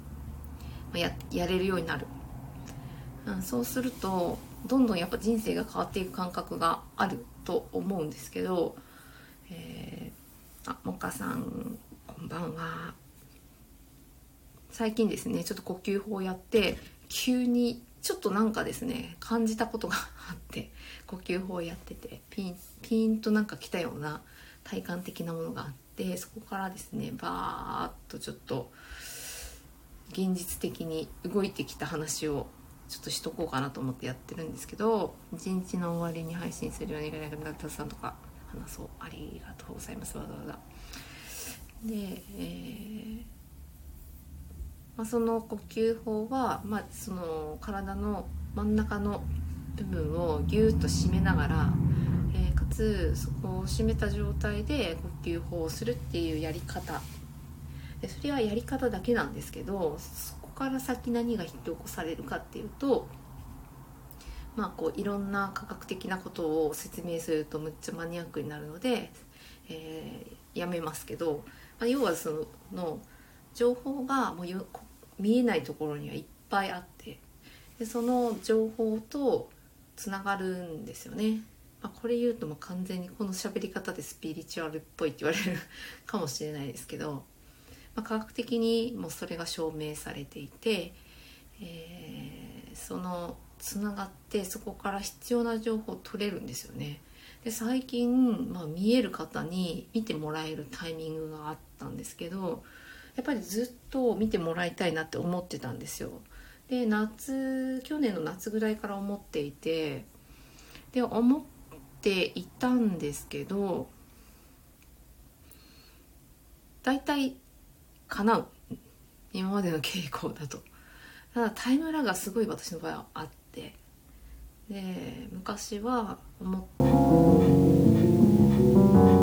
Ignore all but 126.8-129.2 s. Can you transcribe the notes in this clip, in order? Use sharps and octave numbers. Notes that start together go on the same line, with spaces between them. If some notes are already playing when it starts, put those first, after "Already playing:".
Already playing: C#2 C4
C#3
E3
F#2
C#3
E3
A2
F3
G#3
C#2
B2
G3
F#2